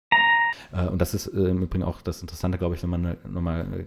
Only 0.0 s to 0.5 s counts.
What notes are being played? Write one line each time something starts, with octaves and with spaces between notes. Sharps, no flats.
A#5